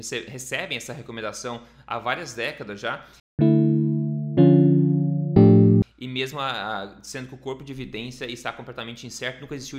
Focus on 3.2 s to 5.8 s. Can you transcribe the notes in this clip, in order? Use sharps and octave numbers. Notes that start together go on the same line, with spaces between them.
D3 A3 E4
D3 F3 C#4 F4
A2 F3 A3 D4 G4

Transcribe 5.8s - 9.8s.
e mesmo a, a, sendo que o corpo de evidência está completamente incerto, nunca existiu